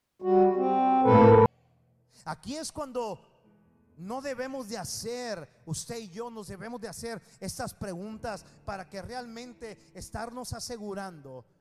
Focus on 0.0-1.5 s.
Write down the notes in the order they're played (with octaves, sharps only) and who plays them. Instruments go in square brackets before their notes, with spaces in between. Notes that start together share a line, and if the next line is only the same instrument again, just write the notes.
[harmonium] G3 F#4
C4
[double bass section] A2 A#3 [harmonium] A4 B4